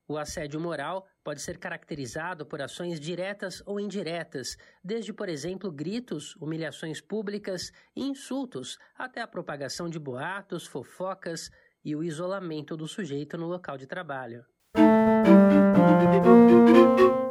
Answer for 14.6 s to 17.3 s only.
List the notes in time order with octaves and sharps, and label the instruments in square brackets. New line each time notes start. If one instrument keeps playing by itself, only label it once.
[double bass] A3 [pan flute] D#4
[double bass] G3 [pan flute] E4
[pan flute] D4
[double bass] F3 [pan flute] D4
[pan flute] D#4
F4
G4
[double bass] A#3 [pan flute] F#4
[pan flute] F4
E4
[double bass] C4 [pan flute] F4
[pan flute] F#4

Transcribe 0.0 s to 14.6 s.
O assédio moral pode ser caracterizado por ações diretas ou indiretas, desde, por exemplo, gritos, humilhações públicas e insultos, até a propagação de boatos, fofocas e o isolamento do sujeito no local de trabalho.